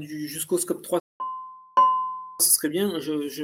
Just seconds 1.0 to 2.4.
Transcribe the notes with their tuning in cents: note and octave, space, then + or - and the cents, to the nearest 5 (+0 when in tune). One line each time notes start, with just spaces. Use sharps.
C6 -25
C6 -35